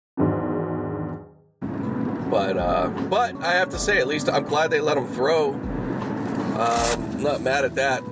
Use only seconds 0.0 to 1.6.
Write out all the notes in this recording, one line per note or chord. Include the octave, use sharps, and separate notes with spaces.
E2 G#2 D#3 F#3 D4